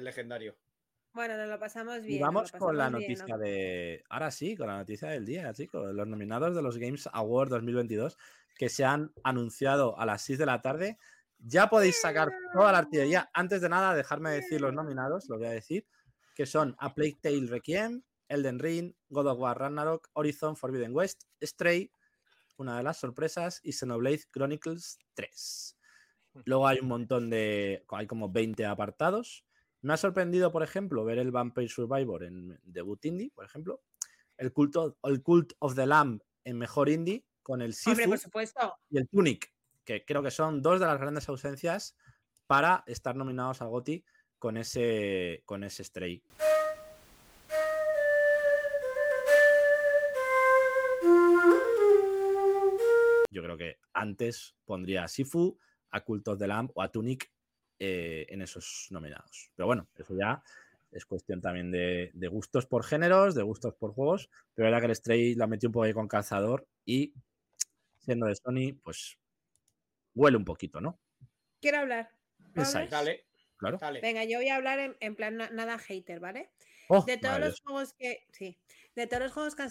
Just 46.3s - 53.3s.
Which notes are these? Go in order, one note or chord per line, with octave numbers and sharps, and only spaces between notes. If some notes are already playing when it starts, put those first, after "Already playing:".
D#5
D#5
D5
C5
D5
C5
D5
C5
F4
C5
A#4
G#4
G4
A#4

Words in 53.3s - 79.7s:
Yo creo que antes pondría a Sifu, a Cult of the Lamb o a Tunic eh, en esos nominados. Pero bueno, eso ya es cuestión también de, de gustos por géneros, de gustos por juegos. Pero era que el Stray la metió un poco ahí con calzador y siendo de Sony, pues huele un poquito, ¿no? Quiero hablar. Pensáis. Dale, Claro. dale. Venga, yo voy a hablar en, en plan na- nada hater, ¿vale? Oh, De todos los juegos que. Sí. De todos los juegos que han